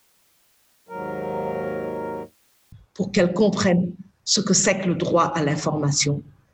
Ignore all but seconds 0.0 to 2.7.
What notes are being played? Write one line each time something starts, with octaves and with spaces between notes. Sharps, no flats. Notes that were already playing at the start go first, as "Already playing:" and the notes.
D#2 G#2 F#3 A#4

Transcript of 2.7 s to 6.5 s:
pour qu'elles comprennent ce que c'est que le droit à l'information,